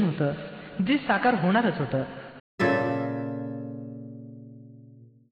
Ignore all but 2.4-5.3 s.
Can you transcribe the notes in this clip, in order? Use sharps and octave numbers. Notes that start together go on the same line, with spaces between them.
A#2 C#3 A4 E5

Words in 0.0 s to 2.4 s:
होतं जे साकार होणारच होतं